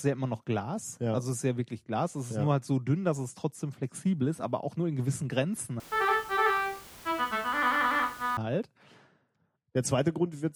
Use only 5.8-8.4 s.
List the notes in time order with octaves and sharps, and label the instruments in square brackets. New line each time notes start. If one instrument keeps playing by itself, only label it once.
[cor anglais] A4
G4
A4
G4
A4
G4
E4
B3
A3
B3
D4
B3
D4
B3
D4
B3
B3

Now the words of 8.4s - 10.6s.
halt. Der zweite Grund wird